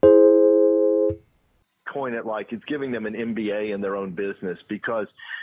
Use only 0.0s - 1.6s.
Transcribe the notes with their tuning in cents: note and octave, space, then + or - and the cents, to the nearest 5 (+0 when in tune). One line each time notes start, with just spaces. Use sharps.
E4 +0 G#4 +15 C5 +0